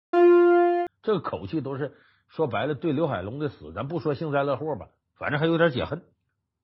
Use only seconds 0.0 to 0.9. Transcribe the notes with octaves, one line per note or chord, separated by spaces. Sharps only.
F4